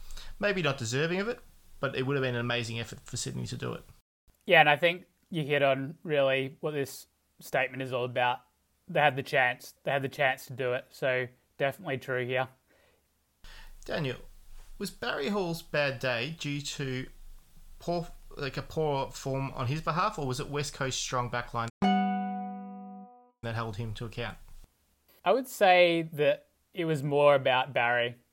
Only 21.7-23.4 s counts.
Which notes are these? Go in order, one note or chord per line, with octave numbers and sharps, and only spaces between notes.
G3 B3 F#5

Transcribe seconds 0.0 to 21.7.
Maybe not deserving of it, but it would have been an amazing effort for Sydney to do it. Yeah, and I think you hit on really what this statement is all about. They had the chance. They had the chance to do it. So definitely true here. Daniel, was Barry Hall's bad day due to poor, like a poor form on his behalf, or was it West Coast strong backline